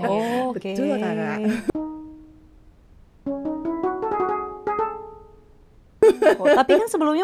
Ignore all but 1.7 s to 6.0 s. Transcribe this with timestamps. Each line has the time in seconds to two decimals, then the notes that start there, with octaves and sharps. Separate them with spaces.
1.75 D#4
3.26 C#4
3.45 D#4
3.65 E4
3.83 F#4
4.02 A4
4.11 G#4
4.20 F#4
4.29 G#4
4.67 G#4
4.79 A4